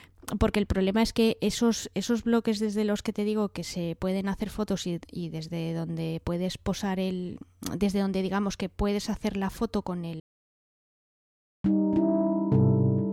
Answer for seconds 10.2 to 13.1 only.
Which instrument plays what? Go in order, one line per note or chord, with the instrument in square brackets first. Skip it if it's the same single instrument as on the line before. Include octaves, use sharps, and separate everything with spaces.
[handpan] G3 D#4
C#4 E4
[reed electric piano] G#2 C3 [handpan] G3 A4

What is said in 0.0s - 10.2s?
porque el problema es que esos, esos bloques desde los que te digo que se pueden hacer fotos y, desde donde puedes posar el, desde donde digamos que puedes hacer la foto con